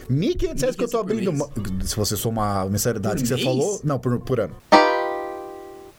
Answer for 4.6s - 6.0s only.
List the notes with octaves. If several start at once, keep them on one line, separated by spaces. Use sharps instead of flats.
D#4 F4 G4 B4 B5